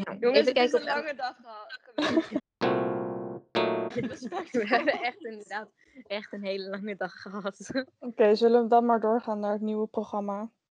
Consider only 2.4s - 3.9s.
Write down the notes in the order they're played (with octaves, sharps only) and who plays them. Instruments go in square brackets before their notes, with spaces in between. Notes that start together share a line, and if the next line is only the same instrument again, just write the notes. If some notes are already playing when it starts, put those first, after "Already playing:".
[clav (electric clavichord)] C2 A#2 A3 C4 F#4
A#2 F#3 A3 D#4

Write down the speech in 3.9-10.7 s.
We hebben echt inderdaad echt een hele lange dag gehad. Oké, zullen we dan maar doorgaan naar het nieuwe programma?